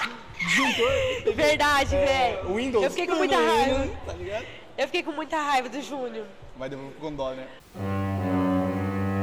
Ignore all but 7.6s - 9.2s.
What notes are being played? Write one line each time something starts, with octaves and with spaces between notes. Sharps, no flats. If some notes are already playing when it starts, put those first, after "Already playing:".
G2
F#2
G2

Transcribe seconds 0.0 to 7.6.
Verdade, velho. É, Windows. Eu fiquei com muita raiva. Tá ligado? Eu fiquei com muita raiva do Júnior. Mas ficou com dó, né?